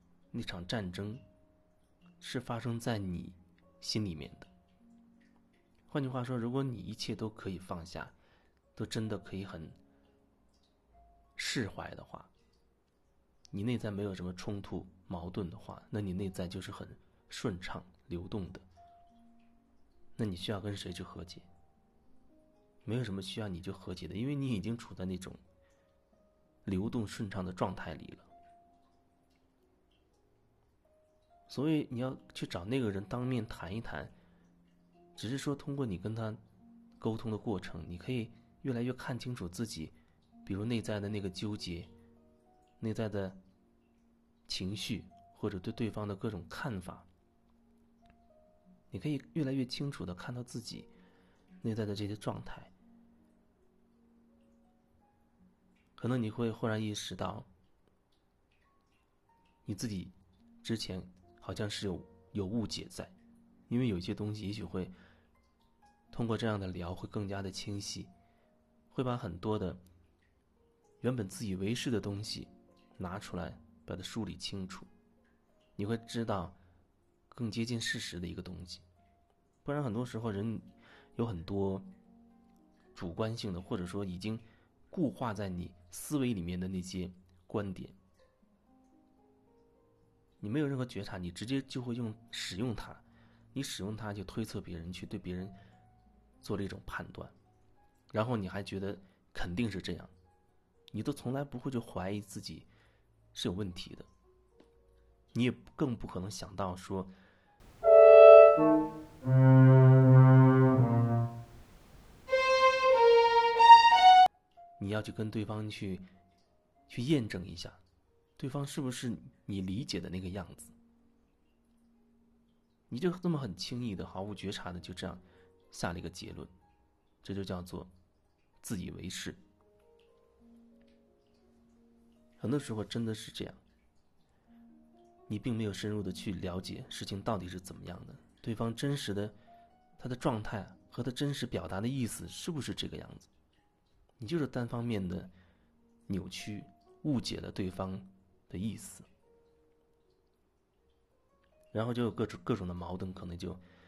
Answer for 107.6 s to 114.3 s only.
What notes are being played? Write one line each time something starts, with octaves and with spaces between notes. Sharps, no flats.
G#4 A4 D5 E5
D#3 A3
C3
C3
A#2
C5
A#4
A#5
F#5